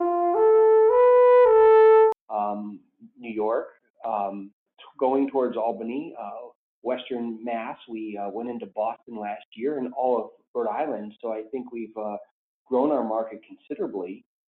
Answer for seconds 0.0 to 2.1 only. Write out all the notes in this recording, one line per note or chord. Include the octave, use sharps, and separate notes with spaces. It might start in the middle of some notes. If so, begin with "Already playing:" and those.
Already playing: F4
A4
B4
A4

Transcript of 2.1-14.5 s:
um, New York, um, going towards Albany, uh, Western Mass. We uh, went into Boston last year and all of Rhode Island. So I think we've uh, grown our market considerably.